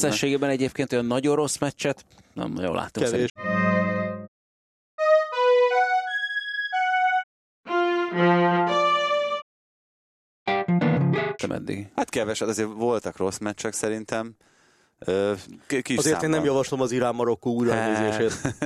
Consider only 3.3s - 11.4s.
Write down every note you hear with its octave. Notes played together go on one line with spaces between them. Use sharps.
G#2 F#3 C5 D#5
D#5
B4
F#5
G#6
F#5
F4
F3
D5
G4 D5 F5 G5
F3
D#3 E3 A#3 B3 D4
C#3 F3
G4 G#4 E5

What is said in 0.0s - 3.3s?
Összességében egyébként olyan nagyon rossz meccset nem nagyon láttam Kevés.